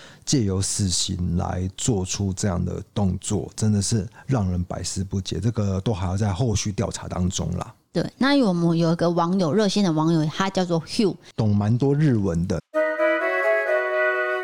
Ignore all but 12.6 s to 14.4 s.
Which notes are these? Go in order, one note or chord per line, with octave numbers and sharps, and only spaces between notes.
D#4 B4 D#5
E4 B4 D#5
F#4 C#5 E5
G#4 C#5 E5
F#4 B4 D#5
B4 D#5
B4 D#5